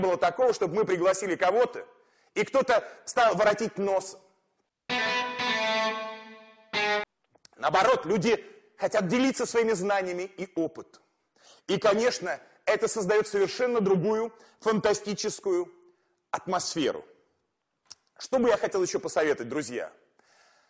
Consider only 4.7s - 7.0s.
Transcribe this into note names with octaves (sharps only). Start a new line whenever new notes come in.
B3
A3
B3
B3
A3
G#3